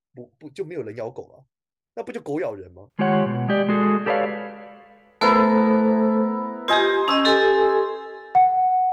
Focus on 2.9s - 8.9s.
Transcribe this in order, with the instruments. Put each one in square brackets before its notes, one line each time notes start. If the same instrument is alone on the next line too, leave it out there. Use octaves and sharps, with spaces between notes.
[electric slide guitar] D#3 G#3 F4 G4 C#5 F#5
B2
G#3 G4 D5
G#3 F#4 G#4 A4
G4 A4 B4 C#5 D5 F5
[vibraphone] A3 A4 C5 [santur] B3 E4 A#4
[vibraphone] F4 G4 [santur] C5 D#5 G#5
[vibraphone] C#4 D#5 [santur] C6 D#6 E6
[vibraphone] G4 A4 G#5
[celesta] F#5